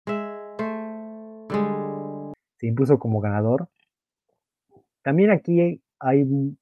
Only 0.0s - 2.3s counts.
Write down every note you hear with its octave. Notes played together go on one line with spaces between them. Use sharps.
G#3 E5
A3 C5
D3 G3 G#3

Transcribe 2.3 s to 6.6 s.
impuso como ganador. También aquí hay,